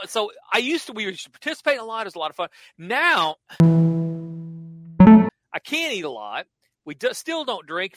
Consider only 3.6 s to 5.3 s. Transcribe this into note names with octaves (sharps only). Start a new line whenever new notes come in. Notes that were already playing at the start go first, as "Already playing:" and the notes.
Already playing: E3
F#3
A3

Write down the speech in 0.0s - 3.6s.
So I used to we used to participate a lot. It was a lot of fun. Now